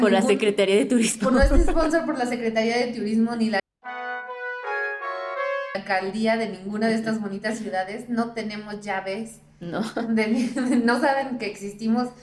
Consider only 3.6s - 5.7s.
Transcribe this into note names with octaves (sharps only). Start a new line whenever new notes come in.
A3 B3 B4 F#5
B4
F#4 G#4 A#4 C#5 G#5
F4 F#4 A#4 C#5 E5 C#6
C5 C#5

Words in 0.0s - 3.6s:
por la Secretaría de Turismo. no es sponsor por la Secretaría de Turismo ni la